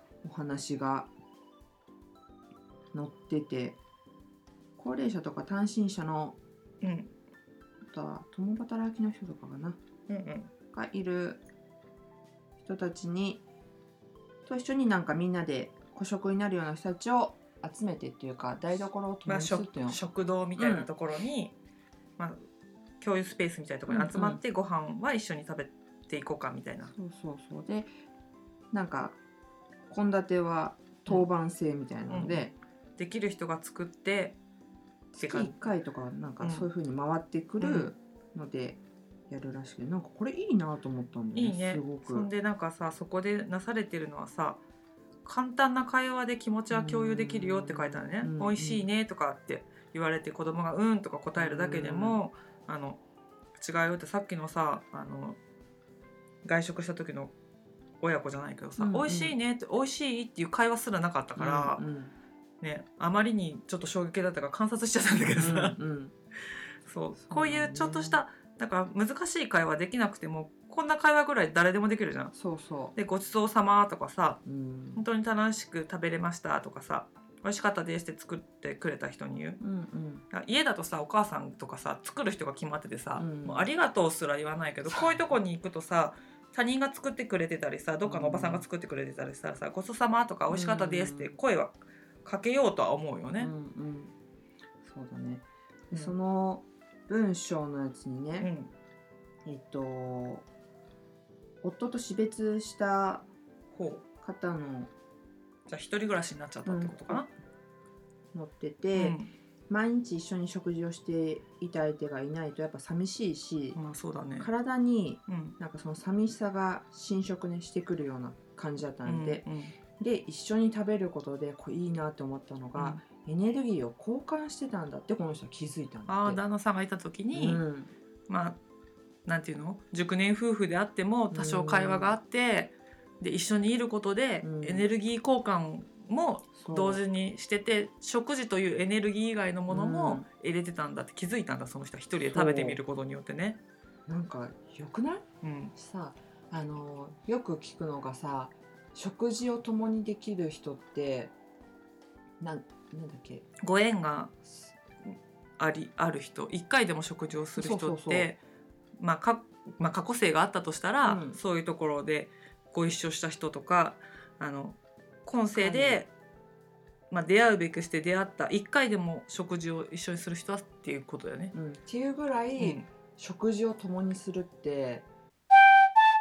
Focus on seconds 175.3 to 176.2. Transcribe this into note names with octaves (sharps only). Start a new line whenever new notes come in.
G5
A5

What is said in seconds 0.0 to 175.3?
お話が載ってて高齢者とか単身者のうん。あとは共働きの人とかかなうんうん。がいる人たちにと一緒になんかみんなで個食になるような人たちを集めてっていうか台所を共まあ、にするっていうの。食食堂みたいなところに、まあ、共有スペースみたいなところに集まってご飯は一緒に食べていこうかみたいな。そうそうそう。でなんか献立は当番制みたいなので、できる人が作って 月感じ1回とかなんうん。かそういう風に回ってくるのでやるらしくてなんかこれいいなと思ったんだよねいいね。すごく。そんでなんかさそこでなされてるのはさ簡単な会話で気持ちは共有できるよって書いてあるね、うん美味しいねとかって言われて子供がうんとか答えるだけでも、あの違うよってさっきのさあの外食した時の親子じゃないけどさ、うんうん。美味しいねって美味しいっていう会話すらなかったから、うんうん。ねあまりにちょっと衝撃だったから観察しちゃったんだけどさ、うんうん。そう。そうこういうちょっとしただから難しい会話できなくてもこんな会話ぐらい誰でもできるじゃん。そうそでごちそうさまとかさう、うん。本当に楽しく食べれましたとかさ美味しかったですって作ってくれた人に言う。うんうん。家だとさお母さんとかさ作る人が決まっててさ、うん。もうありがとうすら言わないけどこういうとこに行くとさ他人が作ってくれてたりさどっかのおばさんが作ってくれてたりしたらさ「ごちそうさま」とか「美味しかったです」って声はかけようとは思うよね。うんうん、そうだね。うん。でその文章のやつにうね、ん。えっと夫と死別したほ方のうじゃあ一人暮らしになっちゃったってことかな。載ってうて、ん。毎日一緒に食事をしていた相手がいないとやっぱ寂しいし、まあそうだね。体にうん。なんかその寂しさが侵食ねしてくるような感じだったんで、うんうんで一緒に食べることでこういいなって思ったのが、エネルギーを交換してたんだってこの人は気づいたんだあ。旦那さんがいた時に、うん。まあなんていうの？熟年夫婦であっても多少会話があって、で一緒にいることでうん。エネルギー交換も同時にしてて食事というエネルギー以外のものうん。も入れてたんだって気づいたんだその人は一人で食べてみることによってね。なんか良くない？うん。さあのよく聞くのがさ食事を共にできる人ってなんなんだっけ？ご縁がありある人。一回でも食事をする人ってまあかまあ、過去性があったとしたら、うん。そういうところでご一緒した人とかあの今世で、まあ、出会うべくして出会った一回でも食事を一緒にする人はっていうことだよね。うん、っていうぐらい、うん。食事を共にするって